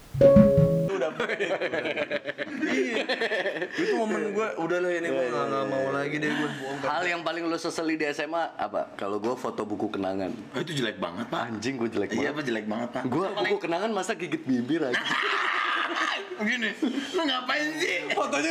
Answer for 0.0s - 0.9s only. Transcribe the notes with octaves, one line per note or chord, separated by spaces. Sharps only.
C#3
C#5
G#3
E3